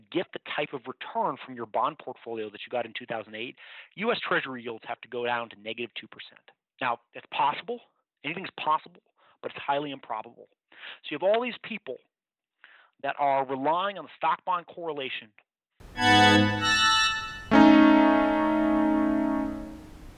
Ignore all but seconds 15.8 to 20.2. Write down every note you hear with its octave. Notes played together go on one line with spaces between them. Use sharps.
G#2 B3 F#5 A5 B5 G#6
A5 E6 F#6 A#6
A3 C#4 D#4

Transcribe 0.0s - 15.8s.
get the type of return from your bond portfolio that you got in 2008, U.S. Treasury yields have to go down to negative 2%. Now, it's possible. Anything's possible, but it's highly improbable. So you have all these people that are relying on the stock bond correlation